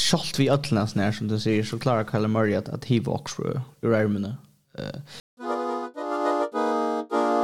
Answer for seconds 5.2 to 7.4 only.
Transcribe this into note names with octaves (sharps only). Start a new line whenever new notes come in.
B3 F4 G#4 B4
A#4 D5
B4
A#4
B4
D4 F4 G#4 B4 D#5
D5 F5
B4 D#5
A#4 D5
A#3 D#4 G#4 B4
A#3 D4 F4 G#4 A#4